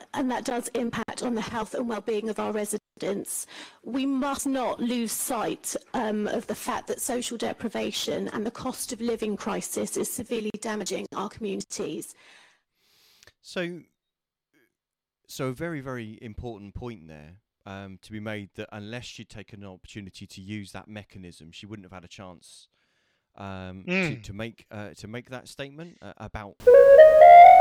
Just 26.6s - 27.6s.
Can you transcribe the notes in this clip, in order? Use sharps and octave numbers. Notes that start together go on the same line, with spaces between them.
B4
C#5
D#5
F5
F#5